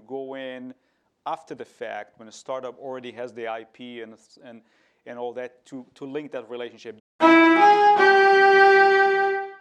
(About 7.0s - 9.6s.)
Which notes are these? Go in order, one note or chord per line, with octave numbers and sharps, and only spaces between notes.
E4
G#4
G4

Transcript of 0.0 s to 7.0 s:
go in after the fact, when a startup already has the IP and, and, and all that to, to link that relationship.